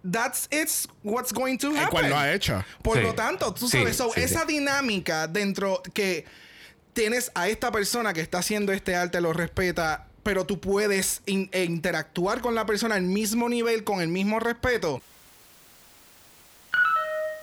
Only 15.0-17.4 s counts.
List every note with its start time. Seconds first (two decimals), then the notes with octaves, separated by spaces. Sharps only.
16.74 F#6
16.85 E6
16.96 D#5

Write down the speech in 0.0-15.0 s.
that's it's what's going to El happen. cual lo ha hecho. Por Sí. lo tanto, tú Sí, sabes, so, sí, esa dinámica dentro que tienes a esta persona que está haciendo este arte, lo respeta, pero tú puedes in- e interactuar con la persona al mismo nivel, con el mismo respeto.